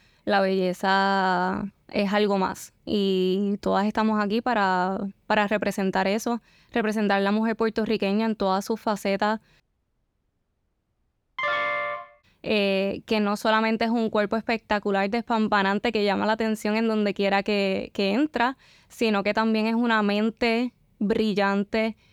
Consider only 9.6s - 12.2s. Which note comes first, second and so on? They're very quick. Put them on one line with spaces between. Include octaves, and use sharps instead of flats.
C6 D5 F5 C#6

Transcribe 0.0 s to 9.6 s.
la belleza es algo más. Y todas estamos aquí para, para representar eso, representar la mujer puertorriqueña en todas sus facetas,